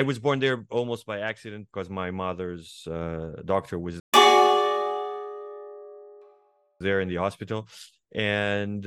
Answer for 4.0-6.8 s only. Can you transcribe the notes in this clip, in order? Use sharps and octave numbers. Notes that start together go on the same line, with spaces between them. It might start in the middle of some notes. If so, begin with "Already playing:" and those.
F#4 G#4 D5